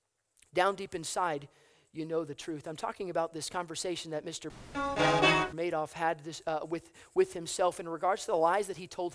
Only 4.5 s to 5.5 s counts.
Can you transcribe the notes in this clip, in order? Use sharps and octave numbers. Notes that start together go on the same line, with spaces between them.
C#4
D3 E3 G#3
D#3 D#4 F#4